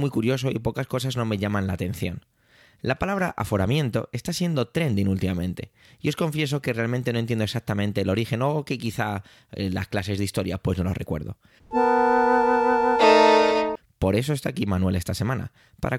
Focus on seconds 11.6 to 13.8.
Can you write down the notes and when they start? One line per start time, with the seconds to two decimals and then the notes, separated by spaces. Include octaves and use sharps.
11.73 B3 A#4 A5
12.99 A3 D#4 D5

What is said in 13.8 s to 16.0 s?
Por eso está aquí Manuel esta semana, para